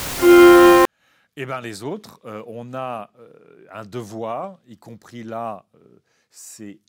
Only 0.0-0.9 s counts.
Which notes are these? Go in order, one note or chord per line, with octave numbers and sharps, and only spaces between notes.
C4 F4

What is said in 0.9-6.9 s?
eh bien, les autres, euh, on a euh, un devoir, y compris là, euh, c'est